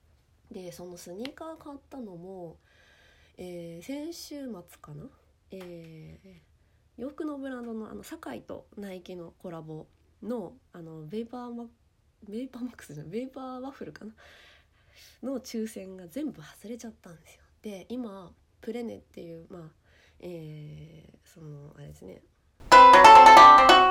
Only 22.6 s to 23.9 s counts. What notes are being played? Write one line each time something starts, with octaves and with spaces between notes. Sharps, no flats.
C4 B4
F#3
A4
C4
A4
D3 G4
C4
F#4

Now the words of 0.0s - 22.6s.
でそのスニーカー買ったのも、えー先週末かな、えー洋服のブランドのあの堺とナイキのコラボのあのベイパーマベイパーマックスじゃないベイパーワッフルかな？の抽選が全部外れちゃったんですよ。で今プレネっていうまあえーそのあれですね